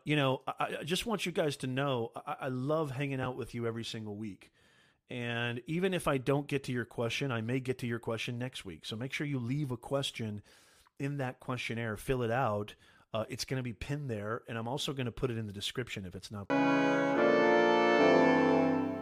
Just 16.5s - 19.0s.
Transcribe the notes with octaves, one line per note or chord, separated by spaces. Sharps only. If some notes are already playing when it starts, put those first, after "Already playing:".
Already playing: C#3 E3 G#3 C#4 B4
A#2 F3 A#3 D4 A4
G2 E3 A3 C4